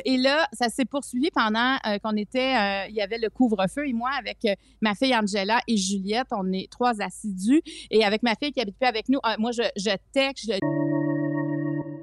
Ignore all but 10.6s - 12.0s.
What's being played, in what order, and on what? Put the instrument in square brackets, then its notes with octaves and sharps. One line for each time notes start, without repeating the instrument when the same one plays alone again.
[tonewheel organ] D3 D4 E4 C#5 A#5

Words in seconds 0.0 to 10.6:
Et là, ça s'est poursuivi pendant euh, qu'on était, euh, il y avait le couvre-feu. Et moi, avec euh, ma fille Angela et Juliette, on est trois assidus. Et avec ma fille qui habite plus avec nous, euh, moi, je, je texte, je